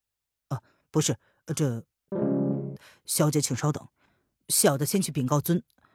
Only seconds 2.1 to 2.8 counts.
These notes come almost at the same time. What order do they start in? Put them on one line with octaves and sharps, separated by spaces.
G3 F3 G#3 C#3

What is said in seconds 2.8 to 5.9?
小姐请稍等，小的先去禀告尊